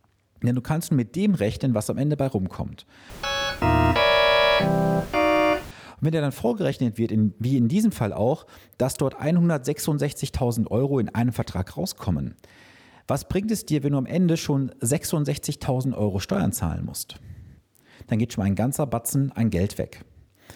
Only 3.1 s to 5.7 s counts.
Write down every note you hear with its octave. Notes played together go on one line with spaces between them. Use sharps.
C#5 G#5 E6 F#6
E2 A#2 A#3 D#4 F4 E5
A#4 C#5 D5 E5 G#5 B5
C3 E3 G3
D#4 F#4 D5 F5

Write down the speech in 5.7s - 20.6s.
Und wenn dir dann vorgerechnet wird, in, wie in diesem Fall auch, dass dort 166.000 Euro in einem Vertrag rauskommen, was bringt es dir, wenn du am Ende schon 66.000 Euro Steuern zahlen musst? Dann geht schon ein ganzer Batzen an Geld weg.